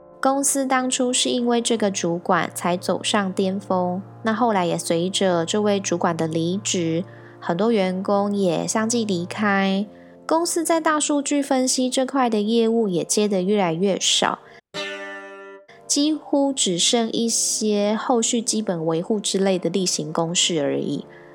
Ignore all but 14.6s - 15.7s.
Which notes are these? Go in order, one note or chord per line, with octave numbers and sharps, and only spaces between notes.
G3 D4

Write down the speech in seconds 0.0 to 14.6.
公司当初是因为这个主管才走上巅峰，那后来也随着这位主管的离职，很多员工也相继离开。公司在大数据分析这块的业务也接得越来越少，